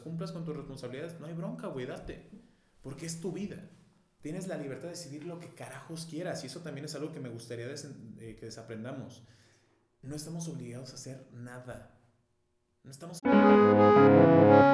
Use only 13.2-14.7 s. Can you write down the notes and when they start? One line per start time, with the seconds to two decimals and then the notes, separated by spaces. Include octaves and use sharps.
13.25 B3 C#4
13.32 G#3
13.39 B3
13.42 G#4
13.49 G#3
13.60 G#2
13.77 G#4
13.95 G#2 C#3
14.13 E3
14.31 G#2
14.48 C#4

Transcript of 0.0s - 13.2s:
cumplas con tus responsabilidades, no hay bronca, güey, date. Porque es tu vida. Tienes la libertad de decidir lo que carajos quieras. Y eso también es algo que me gustaría eh, que desaprendamos. No estamos obligados a hacer nada. No estamos